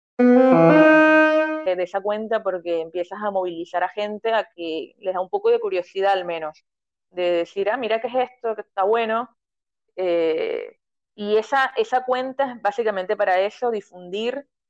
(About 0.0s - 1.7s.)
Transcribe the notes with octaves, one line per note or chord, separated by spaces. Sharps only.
B3
C4
E3
D#4